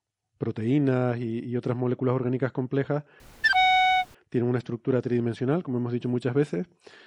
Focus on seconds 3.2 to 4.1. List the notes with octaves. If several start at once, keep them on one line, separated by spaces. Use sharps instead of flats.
A6
G6
F#5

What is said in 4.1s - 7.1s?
tienen una estructura tridimensional, como hemos dicho muchas veces,